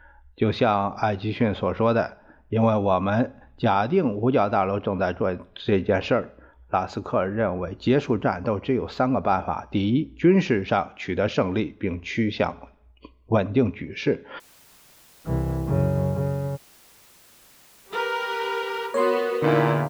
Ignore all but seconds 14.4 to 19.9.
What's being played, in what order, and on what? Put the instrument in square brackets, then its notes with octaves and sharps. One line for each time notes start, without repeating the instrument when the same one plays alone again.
[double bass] C2 E3
F#2 C#3
C#3
[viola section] G4 A#4 B4
[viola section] B3 F#4 [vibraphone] A#4 [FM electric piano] C#5 C6
[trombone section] E2 A#2 [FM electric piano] D3 D#4 [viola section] E4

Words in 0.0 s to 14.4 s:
就像艾吉逊所说的，因为我们假定五角大楼正在做这件事儿。拉斯克认为，结束战斗只有三个办法：第一，军事上取得胜利并趋向稳定局势，